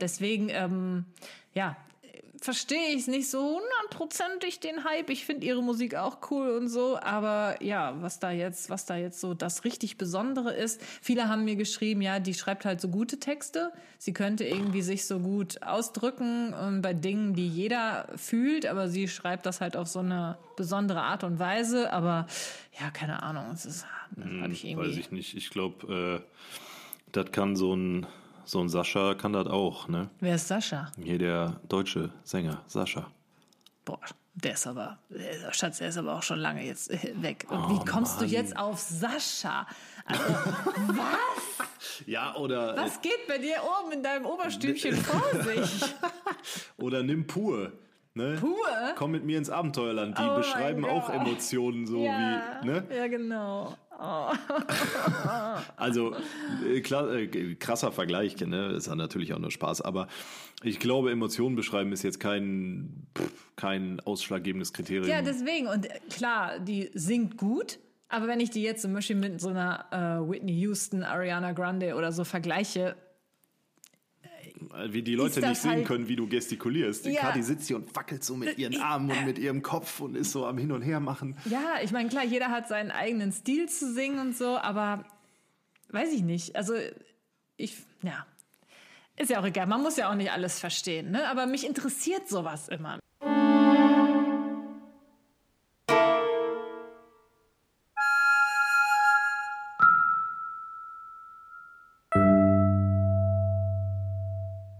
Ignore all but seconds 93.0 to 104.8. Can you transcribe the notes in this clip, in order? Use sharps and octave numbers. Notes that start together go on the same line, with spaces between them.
A3 C#4 D4
A#3 E4 A4
G#5 F6
E6 F6
G2 E5